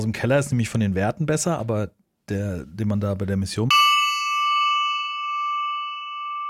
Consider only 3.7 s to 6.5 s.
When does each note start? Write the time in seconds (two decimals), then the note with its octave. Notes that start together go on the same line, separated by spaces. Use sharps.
3.71 D6 C#7 E7 F#7